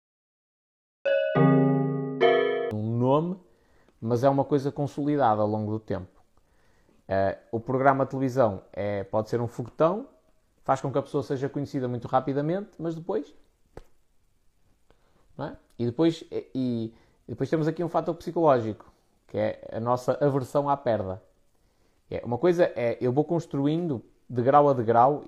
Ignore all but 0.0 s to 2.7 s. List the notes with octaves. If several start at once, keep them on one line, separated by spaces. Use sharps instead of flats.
C#5 D#5
D3 F3 C4 G#4
F#4 G#4 A#4 B4 E5 F5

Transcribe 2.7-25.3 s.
um nome, mas é uma coisa consolidada ao longo do tempo. Uh, o programa de televisão é, pode ser um foguetão, faz com que a pessoa seja conhecida muito rapidamente, mas depois. É? E, depois e, e depois temos aqui um fator psicológico, que é a nossa aversão à perda. É, uma coisa é eu vou construindo degrau a degrau,